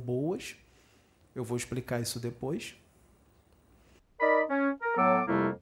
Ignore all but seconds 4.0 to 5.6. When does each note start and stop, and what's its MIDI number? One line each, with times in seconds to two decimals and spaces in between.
4.20 4.41 63
4.20 4.41 70
4.20 4.41 74
4.20 4.41 83
4.49 4.69 61
4.82 4.95 70
4.97 5.20 45
4.97 5.20 54
4.97 5.20 59
4.97 5.20 69
4.97 5.20 86
4.97 5.20 88
5.27 5.48 41
5.27 5.48 48
5.27 5.48 55
5.27 5.48 57
5.27 5.48 58
5.27 5.48 64